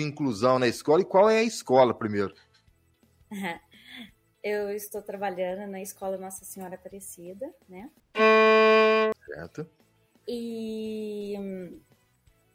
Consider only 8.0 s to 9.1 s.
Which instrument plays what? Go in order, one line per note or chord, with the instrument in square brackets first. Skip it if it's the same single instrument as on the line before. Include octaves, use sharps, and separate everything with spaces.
[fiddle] A3